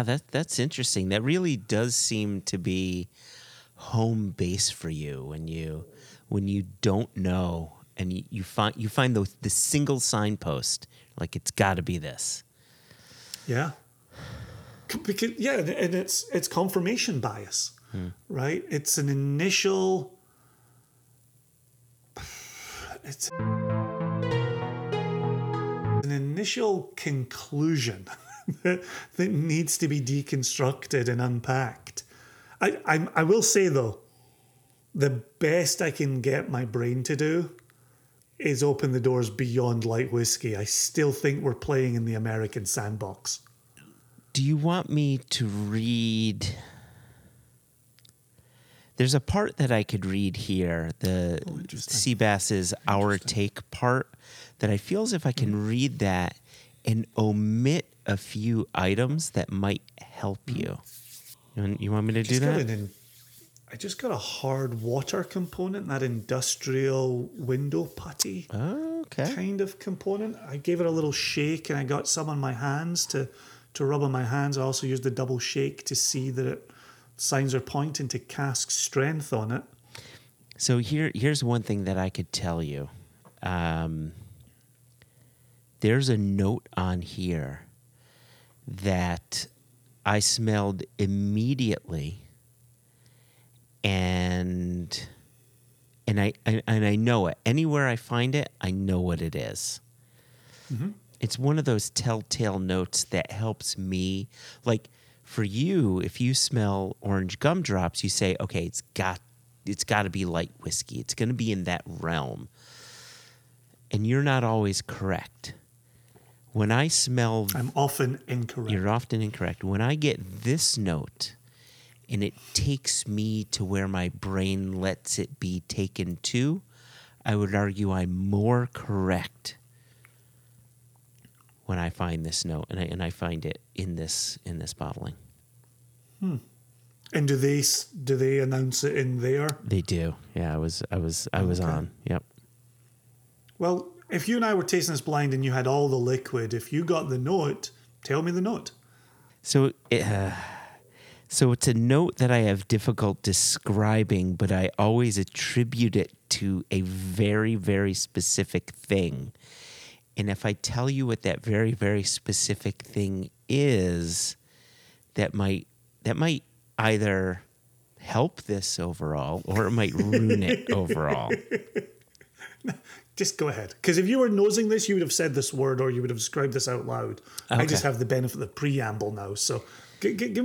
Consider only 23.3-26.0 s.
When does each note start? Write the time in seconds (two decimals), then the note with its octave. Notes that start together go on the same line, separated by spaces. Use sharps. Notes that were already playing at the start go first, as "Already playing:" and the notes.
Already playing: E3 C5
23.39 A2
23.69 A2
24.00 E3
24.22 B4
24.31 B2 A#4
24.61 B2
24.92 B2 G#4
25.23 B2
25.53 E3 G#4
25.84 A2